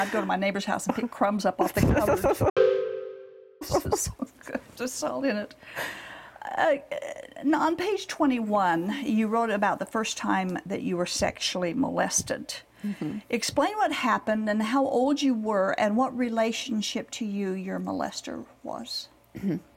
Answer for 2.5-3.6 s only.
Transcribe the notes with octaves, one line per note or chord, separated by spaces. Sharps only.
G4 A4 B4 C5